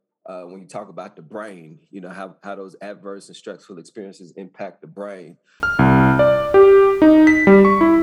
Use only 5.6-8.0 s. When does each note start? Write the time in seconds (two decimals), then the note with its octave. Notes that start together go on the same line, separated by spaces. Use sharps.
5.63 F6
5.79 C2
6.19 D5
6.54 G4
7.02 D#4
7.27 B6
7.47 G3
7.65 C#6
7.81 E4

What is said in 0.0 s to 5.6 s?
uh, when you talk about the brain, you know how how those adverse and stressful experiences impact the brain.